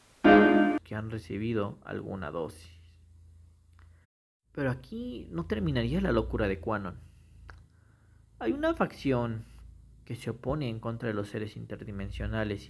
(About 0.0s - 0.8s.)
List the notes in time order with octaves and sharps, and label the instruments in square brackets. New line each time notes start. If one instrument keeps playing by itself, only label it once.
[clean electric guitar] G#3 D#4 [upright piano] D4 F4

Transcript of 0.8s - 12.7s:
que han recibido alguna dosis. Pero aquí no terminaría la locura de Quanon. Hay una facción que se opone en contra de los seres interdimensionales